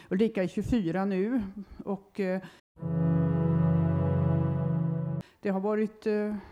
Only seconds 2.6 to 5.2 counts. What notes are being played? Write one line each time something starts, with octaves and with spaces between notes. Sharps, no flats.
F#2 C#3 E3